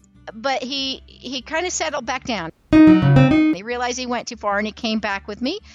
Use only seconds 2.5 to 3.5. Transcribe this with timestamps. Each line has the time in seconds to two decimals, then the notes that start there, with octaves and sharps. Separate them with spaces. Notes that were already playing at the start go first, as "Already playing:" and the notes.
2.73 D#4
2.87 F#3
3.02 C#3
3.16 C4
3.31 D#4